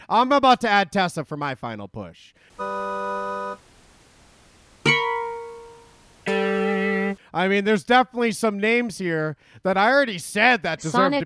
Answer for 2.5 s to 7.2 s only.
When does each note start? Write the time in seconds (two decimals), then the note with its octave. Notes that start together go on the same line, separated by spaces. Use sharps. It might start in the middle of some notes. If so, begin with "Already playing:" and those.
2.59 G3 B4 D#6
4.86 A#4 B5 C#6
6.27 G3 A4